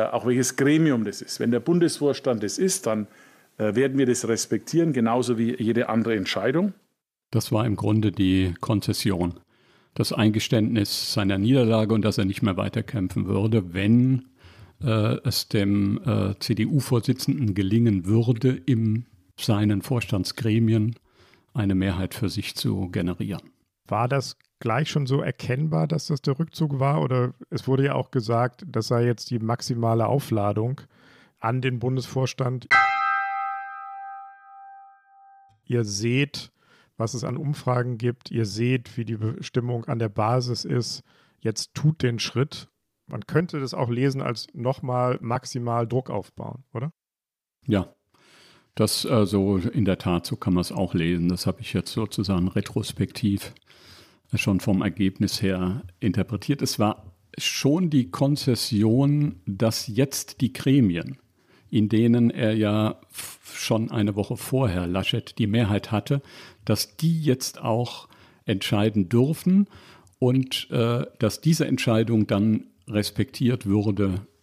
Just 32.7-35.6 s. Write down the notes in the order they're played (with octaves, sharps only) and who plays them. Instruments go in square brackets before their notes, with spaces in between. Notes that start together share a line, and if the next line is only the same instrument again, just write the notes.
[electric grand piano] G5 D#6 E6 G6 B6 C7